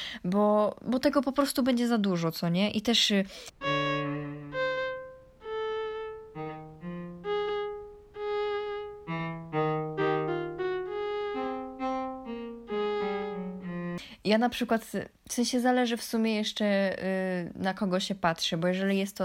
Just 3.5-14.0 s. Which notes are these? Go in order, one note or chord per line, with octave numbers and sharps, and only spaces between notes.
D3 C#5
C5
A4
D#3
F3
G#4
G#4
E3
D#3
D#3 G4
F4
F#4
G#4
C4
C4
A#3
G#3 G#4
G3
F#3
F3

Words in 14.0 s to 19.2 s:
ja na przykład, w sensie zależy w sumie jeszcze y, na kogo się patrzy, bo jeżeli jest to